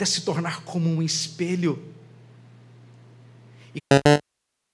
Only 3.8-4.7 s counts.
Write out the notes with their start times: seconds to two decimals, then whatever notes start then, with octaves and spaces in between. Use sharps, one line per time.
3.91 C#3
4.05 D3